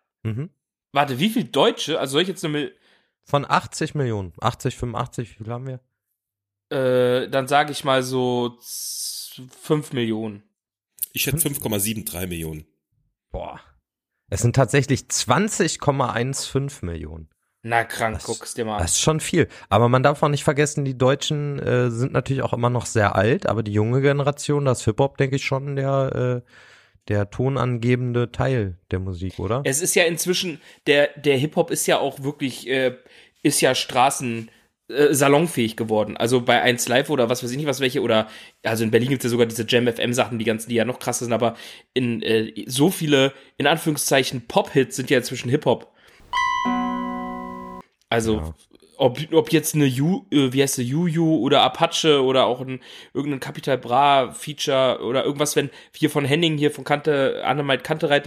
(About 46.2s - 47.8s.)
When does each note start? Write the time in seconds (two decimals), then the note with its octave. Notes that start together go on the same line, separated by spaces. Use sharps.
46.33 B5 C6 B6
46.65 F#3 B3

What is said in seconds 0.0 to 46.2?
Mhm. Warte, wie viel Deutsche? Also soll ich jetzt nur Von 80 Millionen. 80, 85, wie viel haben wir? äh, dann sage ich mal so 5 Millionen. Ich hätte 5,73 Millionen. Boah. Es sind tatsächlich 20,15 Millionen. Na krank, Das- guck's dir mal an. Das ist schon viel. Aber man darf auch nicht vergessen, die Deutschen äh, sind natürlich auch immer noch sehr alt, aber die junge Generation, das Hip-Hop, denke ich schon, der, äh, der tonangebende Teil der Musik, oder? Es ist ja inzwischen, der, der Hip-Hop ist ja auch wirklich, äh, ist ja Straßen äh, salonfähig geworden. Also bei 1 Live oder was weiß ich nicht was welche oder also in Berlin gibt es ja sogar diese Jam FM Sachen, die ganzen, die ja noch krasser sind, aber in äh, so viele in Anführungszeichen Pop-Hits sind ja inzwischen Hip-Hop.